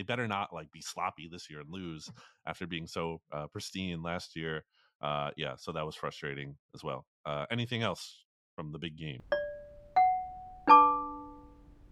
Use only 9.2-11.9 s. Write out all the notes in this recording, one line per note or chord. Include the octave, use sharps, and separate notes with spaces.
D5
F#5
D4 B4 A5 D6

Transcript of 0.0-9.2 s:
better not like be sloppy this year and lose after being so uh, pristine last year. Uh, yeah, so that was frustrating as well. Uh, anything else from the big game?